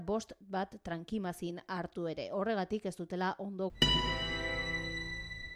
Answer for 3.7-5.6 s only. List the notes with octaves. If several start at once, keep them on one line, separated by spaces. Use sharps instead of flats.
G#1 C3 E3 C4 B5 B6